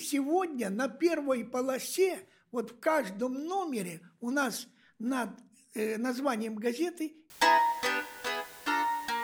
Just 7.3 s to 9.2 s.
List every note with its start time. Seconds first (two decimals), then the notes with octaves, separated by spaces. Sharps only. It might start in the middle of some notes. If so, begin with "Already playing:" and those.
7.41 B3 E4 G#4 A#5
7.83 B3 D4 G4
8.24 B3 E4 G#4
8.66 D4 F4 A4 A#5
9.08 A#3